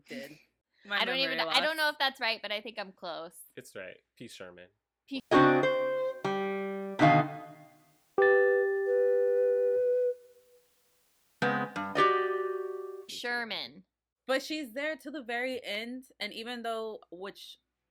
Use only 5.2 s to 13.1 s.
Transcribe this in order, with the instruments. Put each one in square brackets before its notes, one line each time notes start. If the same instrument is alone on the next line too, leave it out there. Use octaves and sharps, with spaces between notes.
[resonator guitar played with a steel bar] C#3 C4 D4 F#4 G#4 D#5
C5
G3
B2 D3 D#3 D#4 F5
[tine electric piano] G4 A6 [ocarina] B4
[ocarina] B4
[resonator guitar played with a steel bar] C#3 G#3 B3 C4
G2
F#4 G4 D5 D#5